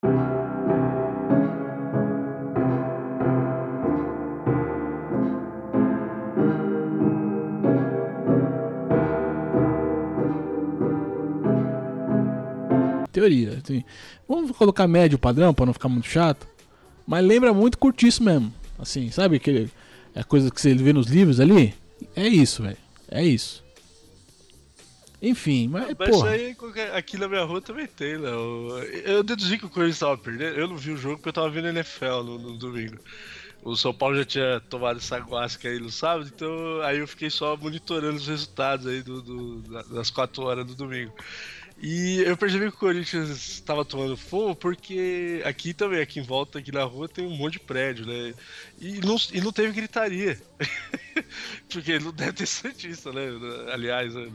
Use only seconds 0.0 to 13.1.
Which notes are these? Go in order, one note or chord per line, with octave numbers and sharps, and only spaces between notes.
D2 C3 E3 G3
D2 C3 E3 G3
C#3 E3 G#3 C#4
C#3 E3 G#3 C#4
C#2 C3 F3
C#2 C3 F3
D#2 D3 F3
D#2 D3 F3
A2 F3 G#3 C4
A2 F3 G#3 C4
G#2 D#3 G3
G#2 D#3 G3
C3 E3 G3 A#3 C#4
C3 E3 G3 A#3 C#4
D#2 D#3 G3 B3 E4
D#2 D#3 G3 B3 E4
D#3 G3 B3 D4
D#3 G3 B3 D4
C3 E3 G#3
C3 E3 G#3
C#3 F3 A3 C4 F4